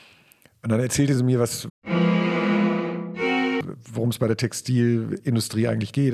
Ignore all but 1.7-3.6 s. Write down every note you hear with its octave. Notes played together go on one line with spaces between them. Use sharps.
E3 F3 G#3 A#3 B3
C4 F#4 A#4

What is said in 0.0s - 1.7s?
Und dann erzählte sie mir,